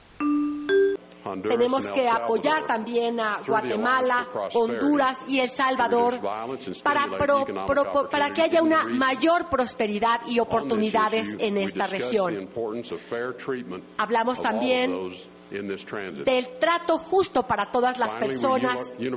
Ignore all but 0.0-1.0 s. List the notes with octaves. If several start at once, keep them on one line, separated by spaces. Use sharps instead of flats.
D4
G4